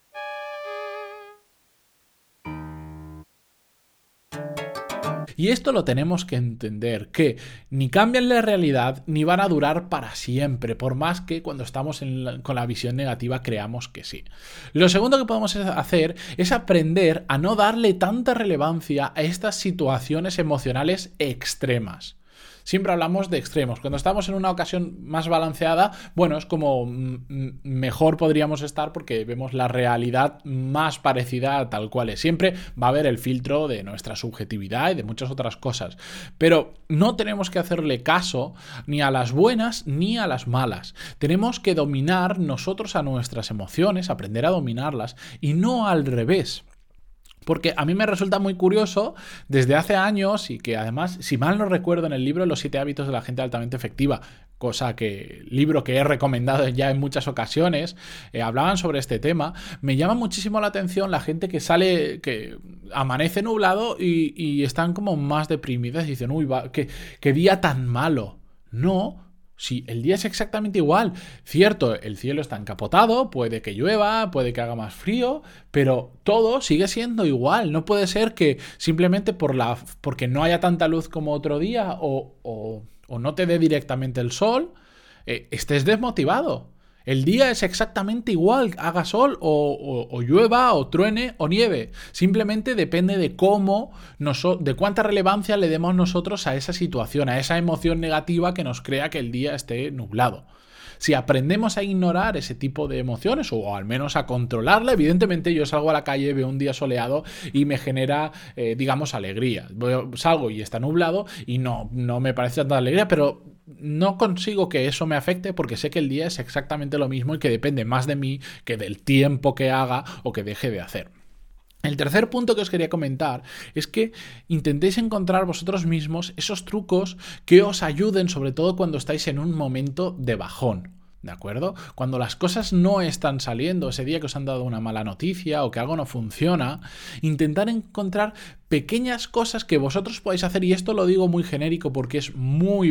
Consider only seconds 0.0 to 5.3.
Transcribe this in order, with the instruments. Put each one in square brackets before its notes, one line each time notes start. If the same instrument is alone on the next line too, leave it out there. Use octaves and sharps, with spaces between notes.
[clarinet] D5 [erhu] G#5
[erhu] G#4
[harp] D#2 D#4 B5 D7
[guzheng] D3 E3
A4 C#5 E5 F5 G#5 A#5
G4 A4
G3 G#3 B3 D#4 E4 F#4
D3 D#3 A#3 D4 D5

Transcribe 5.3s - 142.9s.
Y esto lo tenemos que entender, que ni cambian la realidad ni van a durar para siempre, por más que cuando estamos con la visión negativa creamos que sí. Lo segundo que podemos hacer es aprender a no darle tanta relevancia a estas situaciones emocionales extremas. Siempre hablamos de extremos. Cuando estamos en una ocasión más balanceada, bueno, es como mejor podríamos estar porque vemos la realidad más parecida a tal cual es. Siempre va a haber el filtro de nuestra subjetividad y de muchas otras cosas. Pero no tenemos que hacerle caso ni a las buenas ni a las malas. Tenemos que dominar nosotros a nuestras emociones, aprender a dominarlas y no al revés. Porque a mí me resulta muy curioso desde hace años y que además, si mal no recuerdo en el libro Los siete hábitos de la gente altamente efectiva, cosa que libro que he recomendado ya en muchas ocasiones, eh, hablaban sobre este tema, me llama muchísimo la atención la gente que sale, que amanece nublado y, están como más deprimidas y dicen, uy, va, qué, qué día tan malo. No, si el día es exactamente igual, cierto, el cielo está encapotado, puede que llueva, puede que haga más frío, pero todo sigue siendo igual. No puede ser que simplemente por la, porque no haya tanta luz como otro día o, o, no te dé directamente el sol, eh, estés desmotivado. El día es exactamente igual, haga sol o, llueva o truene o nieve. Simplemente depende de cómo, de cuánta relevancia le demos nosotros a esa situación, a esa emoción negativa que nos crea que el día esté nublado. Si aprendemos a ignorar ese tipo de emociones o al menos a controlarla, evidentemente yo salgo a la calle, veo un día soleado y me genera, eh, digamos, alegría. salgo y está nublado y no, no me parece tanta alegría, pero no consigo que eso me afecte porque sé que el día es exactamente lo mismo y que depende más de mí que del tiempo que haga o que deje de hacer. El tercer punto que os quería comentar es que intentéis encontrar vosotros mismos esos trucos que os ayuden, sobre todo cuando estáis en un momento de bajón. ¿De acuerdo? Cuando las cosas no están saliendo, ese día que os han dado una mala noticia o que algo no funciona, intentar encontrar pequeñas cosas que vosotros podéis hacer, y esto lo digo muy genérico porque es muy